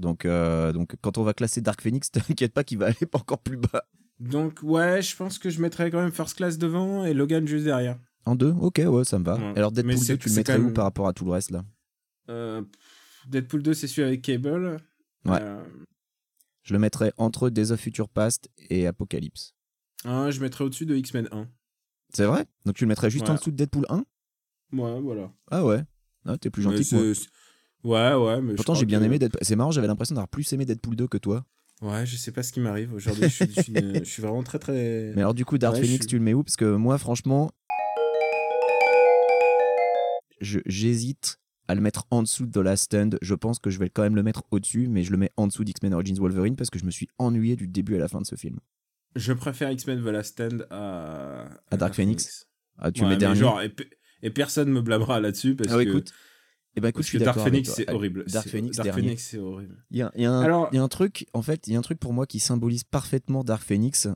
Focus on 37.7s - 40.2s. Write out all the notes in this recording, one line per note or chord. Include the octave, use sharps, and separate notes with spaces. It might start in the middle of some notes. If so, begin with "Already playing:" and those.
Already playing: F#5 G#5
D#5
A#4
D#5
G5
G5 G#5
B4
A5
D5 G#5
G5
B4
G#5
F5
B4
G5
B4 G#5
D5
F5
C#5